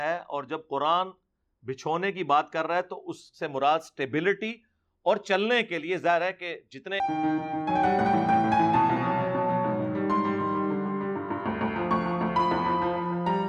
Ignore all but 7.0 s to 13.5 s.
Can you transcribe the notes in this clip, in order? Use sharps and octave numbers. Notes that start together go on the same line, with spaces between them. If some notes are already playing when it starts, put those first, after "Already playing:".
Already playing: G5
D#3
D#3
D#3
D#3
F#3 G#5
G5
G3 F#5
A2 F#5
G5
E3
A2 G5
A2
G#5
E3
B2 A5
C2
F#3
F#3
B2
F#3
G#2
D#3
G3
G#2 C6
G3
D#3
G3
D3
G3
G3
G2
G2
D2
D2
F3
D2 C#6
F3
D2
F3 B5
E2
F3
F3
F3
F3
G3 A#5